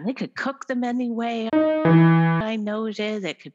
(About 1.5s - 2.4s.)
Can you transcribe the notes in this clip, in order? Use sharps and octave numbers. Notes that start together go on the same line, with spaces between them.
D#4
E3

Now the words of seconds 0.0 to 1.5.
and they could cook them any way